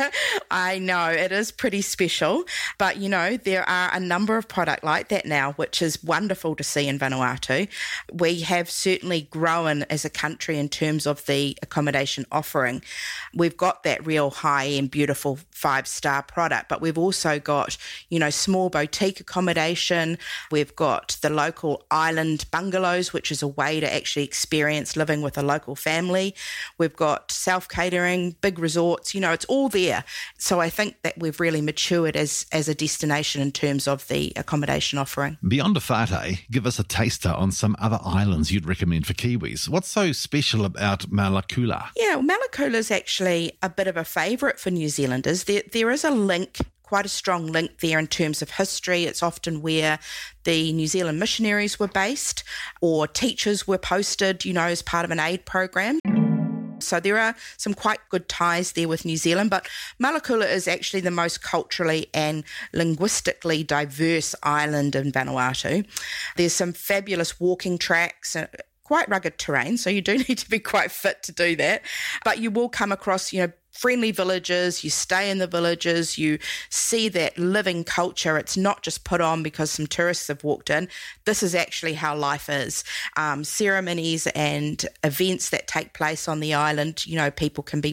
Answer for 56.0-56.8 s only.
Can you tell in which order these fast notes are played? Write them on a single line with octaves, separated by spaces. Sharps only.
G3 A3 E3 D#3 C4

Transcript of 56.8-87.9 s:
So there are some quite good ties there with New Zealand. But Malakula is actually the most culturally and linguistically diverse island in Vanuatu. There's some fabulous walking tracks uh, quite rugged terrain, so you do need to be quite fit to do that. But you will come across, you know, friendly villages, you stay in the villages, you see that living culture. It's not just put on because some tourists have walked in. This is actually how life is. Um, ceremonies and events that take place on the island, you know, people can be